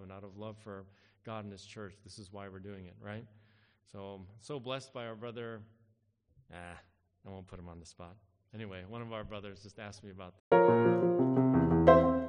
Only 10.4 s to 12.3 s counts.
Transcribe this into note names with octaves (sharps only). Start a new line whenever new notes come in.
F3 A#4 C#5
A#2
F3
F3
C3
C3
E2
E2
C4 C5 E5
C4